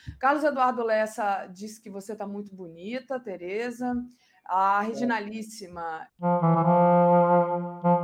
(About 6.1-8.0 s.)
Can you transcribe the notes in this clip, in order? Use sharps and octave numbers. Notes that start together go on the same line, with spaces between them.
F3
E3
E3
F3
F3